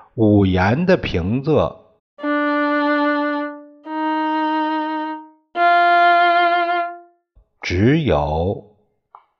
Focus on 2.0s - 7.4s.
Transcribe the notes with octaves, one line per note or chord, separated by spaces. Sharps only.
D4
D#4
F4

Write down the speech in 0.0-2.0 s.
五言的平仄